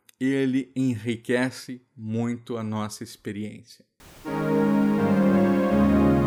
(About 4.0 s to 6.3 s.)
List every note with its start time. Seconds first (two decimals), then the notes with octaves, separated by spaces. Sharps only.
4.24 D#3 G#3 C#4 A#4
4.61 A#4
4.97 G#2 G3 C#4 F4 C5
5.34 C#5
5.70 D#2 C#3 G#3 C#4 F4 D#5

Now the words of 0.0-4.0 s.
ele enriquece muito a nossa experiência.